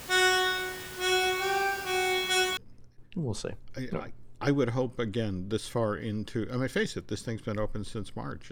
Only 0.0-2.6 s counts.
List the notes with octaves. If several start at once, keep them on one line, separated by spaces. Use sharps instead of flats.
F#4
F#4
G4
F#4
F#4